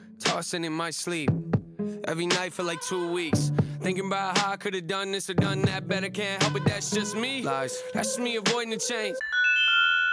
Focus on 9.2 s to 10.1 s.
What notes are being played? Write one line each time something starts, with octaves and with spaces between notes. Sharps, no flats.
A6
F#6
E7
G7
F6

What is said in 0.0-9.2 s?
tossing in my sleep. Every night for like two weeks. Thinking about how I could have done this or done that better. Can't help it, that's just me. Lies. That's just me avoiding the change.